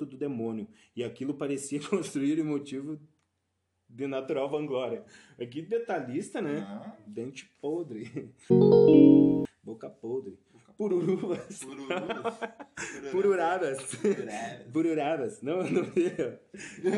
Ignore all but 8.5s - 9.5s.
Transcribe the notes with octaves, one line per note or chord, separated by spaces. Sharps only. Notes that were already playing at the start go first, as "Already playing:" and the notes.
Already playing: C#3 F#3 A#3 F#4 A#4
G#4
F#4 A#4
D#4
C#4